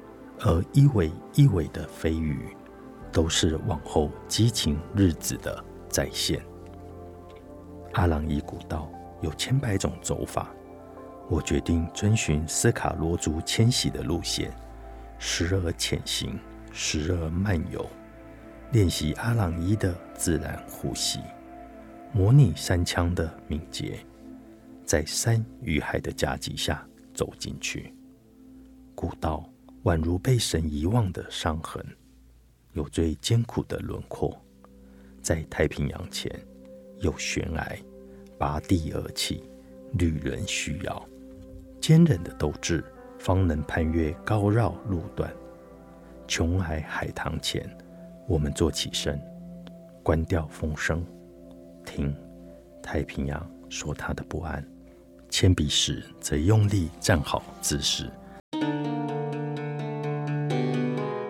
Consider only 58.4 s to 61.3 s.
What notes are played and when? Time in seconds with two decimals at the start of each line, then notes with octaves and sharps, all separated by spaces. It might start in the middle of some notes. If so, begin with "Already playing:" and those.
58.53 D#4
58.61 D3 D4
58.84 A#3
59.08 D3
59.32 D3
59.57 D3
59.79 A3
60.03 D3
60.27 D3
60.50 B2 G4
60.74 B3
60.97 G#3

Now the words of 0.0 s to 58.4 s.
而一尾一尾的飞鱼，都是往后激情日子的再现。阿朗伊古道有千百种走法，我决定遵循斯卡罗族迁徙的路线，时而潜行，时而漫游，练习阿朗伊的自然呼吸，模拟山腔的敏捷，在山与海的夹击下走进去。古道宛如被神遗忘的伤痕，有最艰苦的轮廓，在太平洋前。有悬崖，拔地而起，旅人需要坚韧的斗志，方能攀越高绕路段。琼崖海棠前，我们坐起身，关掉风声，听太平洋说他的不安。铅笔时，则用力站好姿势，